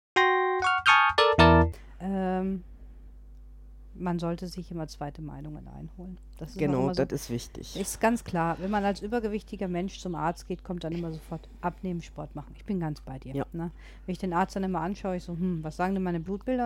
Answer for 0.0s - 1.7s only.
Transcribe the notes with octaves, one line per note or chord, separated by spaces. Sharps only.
F#4 G5 C6 A#6
F#5 C#6 F6
G#5 A5 C#6 D#6 F6 G6
A4 A#4 D5 A5
E2 E4 A#4 D5 A5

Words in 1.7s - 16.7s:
ähm, man sollte sich immer zweite Meinungen einholen. Das ist genau, so, das ist wichtig. ist ganz klar. Wenn man als übergewichtiger Mensch zum Arzt geht, kommt dann immer sofort abnehmen, Sport machen. Ich bin ganz bei dir. Ja. Ne? Wenn ich den Arzt dann immer anschaue, ich so, hm, was sagen denn meine Blutbilder